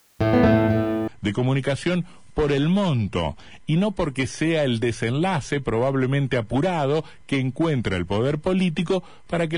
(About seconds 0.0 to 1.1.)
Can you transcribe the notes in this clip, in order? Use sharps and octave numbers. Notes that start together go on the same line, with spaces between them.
A2 A3
B3
A2 A3
A2